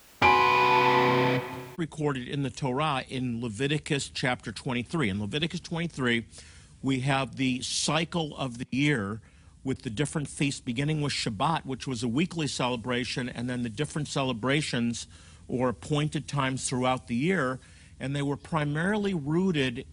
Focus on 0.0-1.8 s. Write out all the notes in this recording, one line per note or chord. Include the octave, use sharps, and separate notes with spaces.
C3 F#4 B4 G#5 A5 C6 D7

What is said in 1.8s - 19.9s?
recorded in the Torah in Leviticus chapter 23. In Leviticus 23, we have the cycle of the year with the different feasts, beginning with Shabbat, which was a weekly celebration, and then the different celebrations or appointed times throughout the year. And they were primarily rooted